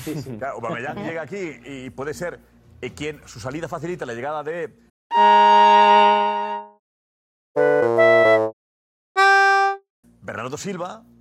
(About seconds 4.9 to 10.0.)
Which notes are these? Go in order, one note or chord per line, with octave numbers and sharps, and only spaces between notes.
G#3 A#5
D3 B4
A#2
E5
A2
G4